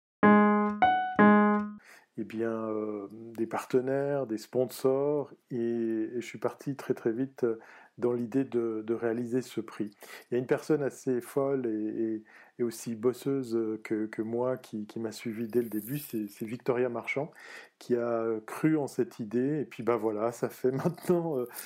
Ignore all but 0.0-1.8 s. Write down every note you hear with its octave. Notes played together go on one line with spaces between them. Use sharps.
G#3
F#5
G#3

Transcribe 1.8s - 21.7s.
eh bien, euh, des partenaires, des sponsors, et, je suis parti très très vite dans l'idée de, réaliser ce prix. Il y a une personne assez folle et, aussi bosseuse que, moi qui, m'a suivi dès le début, c'est Victoria Marchand, qui a cru en cette idée. Et puis bah voilà, ça fait maintenant